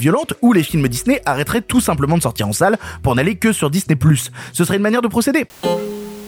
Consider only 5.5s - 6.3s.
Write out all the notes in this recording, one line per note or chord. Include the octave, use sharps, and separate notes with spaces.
F3 G#3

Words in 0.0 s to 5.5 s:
violente où les films Disney arrêteraient tout simplement de sortir en salle pour n'aller que sur Disney+. Ce serait une manière de procéder.